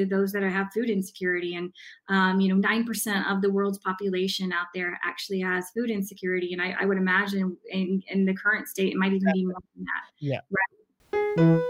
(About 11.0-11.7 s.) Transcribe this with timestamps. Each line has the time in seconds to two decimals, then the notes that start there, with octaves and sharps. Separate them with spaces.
11.13 G#4
11.38 E3 B4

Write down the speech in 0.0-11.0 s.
those that have food insecurity. And um, you know, nine percent of the world's population out there actually has food insecurity, and I, I would imagine in, in the current state, it might even be more than that. Yeah. Right?